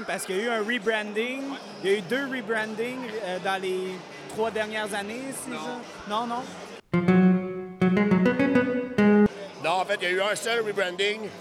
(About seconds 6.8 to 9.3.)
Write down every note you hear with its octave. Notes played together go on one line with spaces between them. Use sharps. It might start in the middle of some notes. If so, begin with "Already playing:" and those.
F3
F#3
F#3
G#3
F#3
B3
C#4
B3
G#3